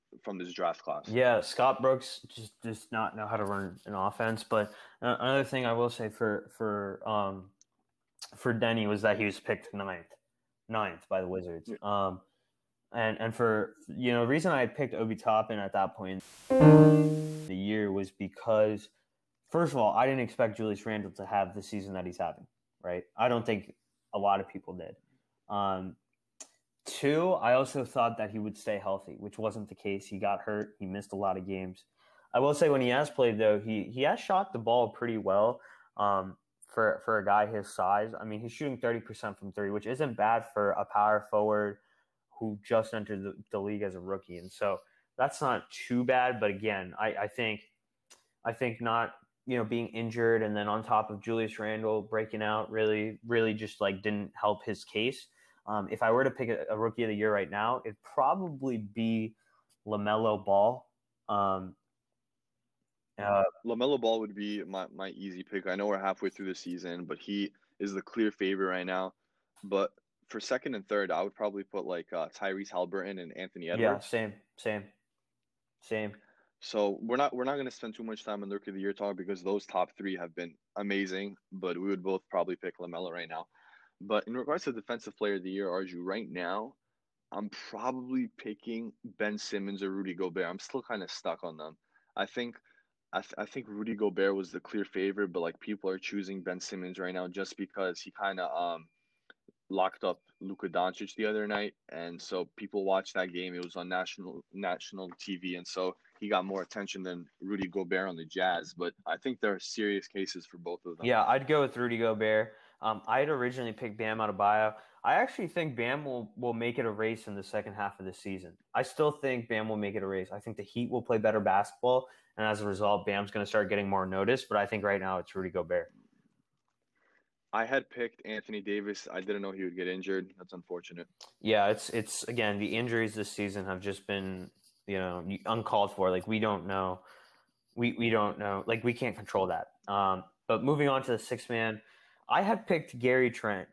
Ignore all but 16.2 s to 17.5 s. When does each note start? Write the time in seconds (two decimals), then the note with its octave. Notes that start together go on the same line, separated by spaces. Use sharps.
16.50 C4
16.60 D#3 D4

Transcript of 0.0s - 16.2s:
from this draft class. Yeah, Scott Brooks just does not know how to run an offense. But another thing I will say for for um for Deni was that he was picked ninth ninth by the Wizards. Um, and and for you know, the reason I picked Obi Toppin at that point in